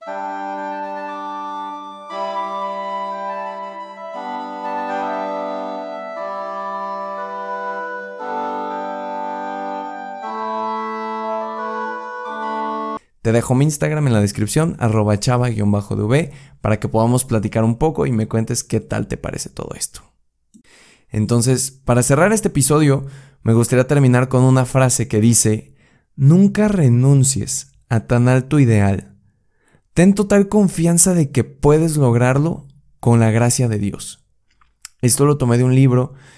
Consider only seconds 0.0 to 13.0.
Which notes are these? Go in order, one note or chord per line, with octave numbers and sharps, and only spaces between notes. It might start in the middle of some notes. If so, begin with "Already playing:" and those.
E5
G3 D4 G5
G5
A5
A5
A5
D6
G3 E4 B5
D6
B5
G5
A5
B5
B5
B5
E5
G3 B3 D4 B5
B5
A5
A5
G5
E5
G3 E4 D5
B4
G3 B3 D4 A4
G5
A3 E4 E5
E5
D5
B4
A3 D4 D6
B5